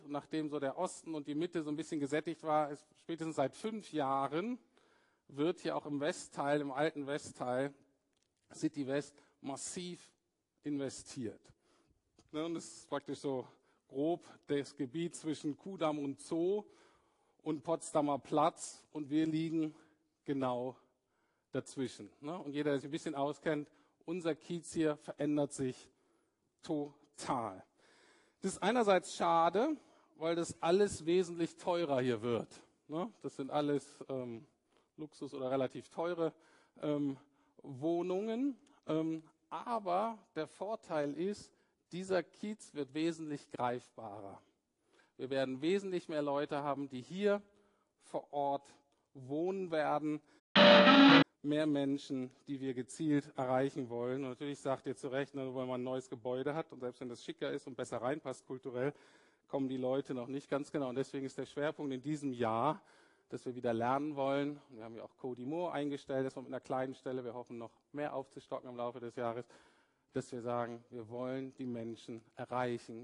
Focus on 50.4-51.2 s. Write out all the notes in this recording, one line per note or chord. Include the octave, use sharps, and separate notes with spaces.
G3 A3 B3 D#4 A4 D5
C4 C#4
D3 D#3 F#3 C#4 E4 B4